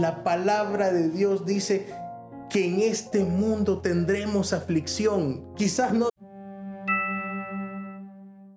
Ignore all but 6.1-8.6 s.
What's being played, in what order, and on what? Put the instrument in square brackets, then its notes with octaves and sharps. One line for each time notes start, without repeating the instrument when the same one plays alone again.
[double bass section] G3
[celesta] E6 B6 E7